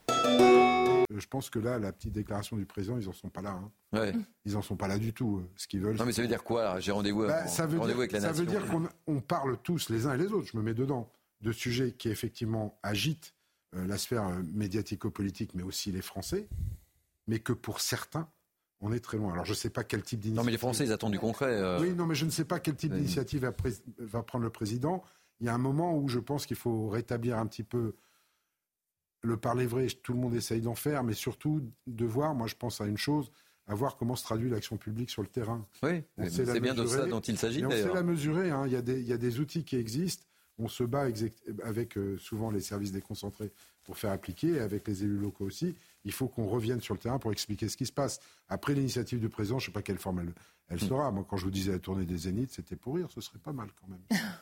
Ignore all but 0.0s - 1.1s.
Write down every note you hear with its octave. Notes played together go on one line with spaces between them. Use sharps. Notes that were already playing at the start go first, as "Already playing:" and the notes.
E5
B3 D5
F#4
E2
C3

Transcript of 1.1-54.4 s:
Euh, je pense que là, la petite déclaration du président, ils en sont pas là. Hein. Ouais. Ils en sont pas là du tout. Ce qu'ils veulent. Non, mais ça veut dire quoi J'ai rendez-vous, bah, ça veut dire, avec la ça nation. Ça veut dire qu'on parle tous, les uns et les autres. Je me mets dedans de sujets qui effectivement agitent la sphère médiatico-politique, mais aussi les Français, mais que pour certains, on est très loin. Alors je ne sais pas quel type d'initiative. Non, mais les Français, ils attendent du concret. Oui, non, mais je ne sais pas quel type d'initiative va, prendre le président il y a un moment où je pense qu'il faut rétablir un petit peu le parler vrai. Tout le monde essaye d'en faire, mais surtout de voir, moi je pense à une chose, à voir comment se traduit l'action publique sur le terrain. Oui, c'est bien de ça dont il s'agit. On sait la mesurer, hein. il, y a des, il, y a des, outils qui existent. On se bat avec euh, souvent les services déconcentrés pour faire appliquer, avec les élus locaux aussi. Il faut qu'on revienne sur le terrain pour expliquer ce qui se passe. Après l'initiative du président, je ne sais pas quelle forme elle, elle hmm. sera. Moi, quand je vous disais la tournée des Zéniths, c'était pour rire, ce serait pas mal quand même.